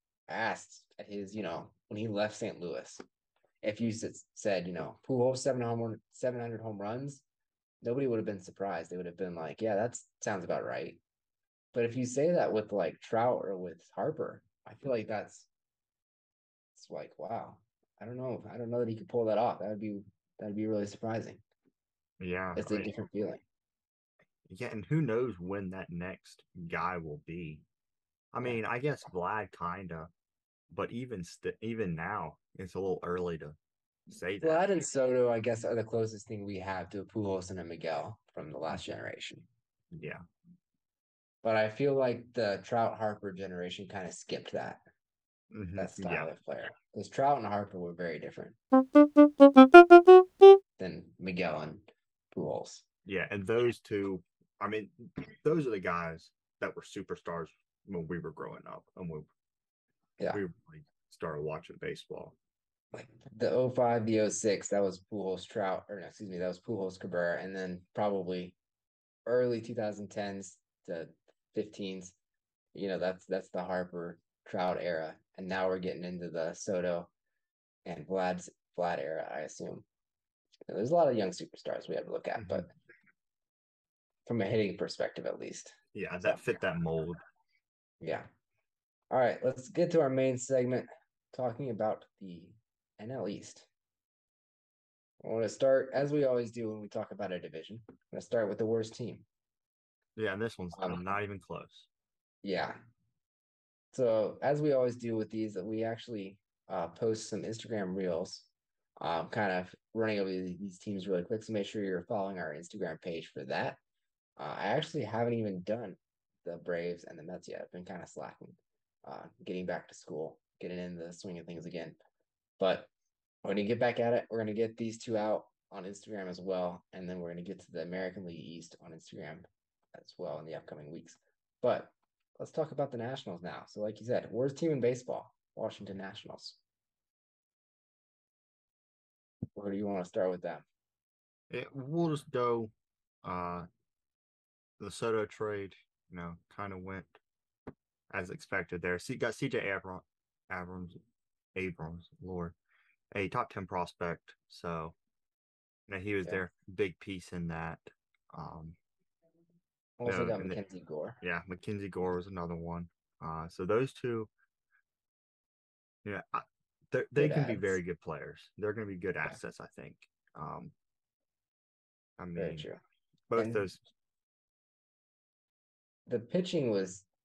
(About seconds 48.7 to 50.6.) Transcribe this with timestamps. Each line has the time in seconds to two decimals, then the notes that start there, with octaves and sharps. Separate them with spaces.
48.73 C4
48.95 D4
49.17 D4
49.41 C#4
49.57 C4
49.74 F4
49.91 F4
50.08 F#4
50.42 G4